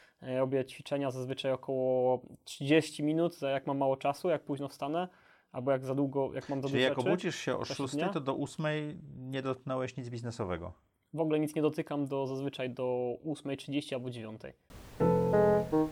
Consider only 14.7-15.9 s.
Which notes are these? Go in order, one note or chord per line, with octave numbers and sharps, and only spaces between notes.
F1 A4 B4
G#3
D#3